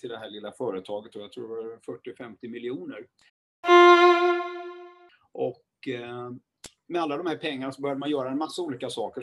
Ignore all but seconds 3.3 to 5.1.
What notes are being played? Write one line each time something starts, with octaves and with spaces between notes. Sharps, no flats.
F4